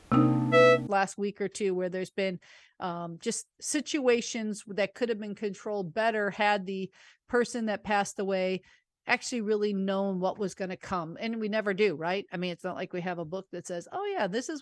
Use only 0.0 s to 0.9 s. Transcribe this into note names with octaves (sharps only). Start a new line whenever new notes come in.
C3 A#3 C4 D4 D#4
B4 E5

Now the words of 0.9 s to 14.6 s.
last week or two where there's been um, just situations that could have been controlled better had the person that passed away actually really known what was going to come. And we never do, right? I mean, it's not like we have a book that says, oh, yeah, this is